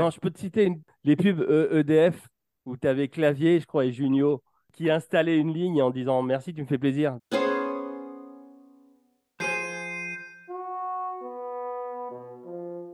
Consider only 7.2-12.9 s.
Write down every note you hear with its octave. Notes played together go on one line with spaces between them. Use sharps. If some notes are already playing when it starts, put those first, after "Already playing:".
B3 C#4 G#4 C5
F3 G#4 C5 G6 C7 D#7
F#4
B3
B2
F3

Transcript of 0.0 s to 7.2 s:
Non, je peux te citer une- les pubs E- EDF où tu avais Clavier, je crois, et Junio qui installaient une ligne en disant merci, tu me fais plaisir.